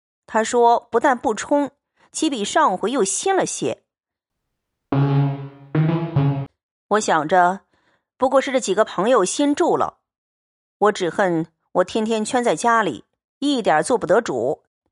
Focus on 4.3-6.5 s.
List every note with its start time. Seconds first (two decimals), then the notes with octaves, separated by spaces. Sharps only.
4.92 C#3
5.75 D#3
5.88 E3
6.16 C#3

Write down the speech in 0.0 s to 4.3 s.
他说不但不冲，岂比上回又新了些。”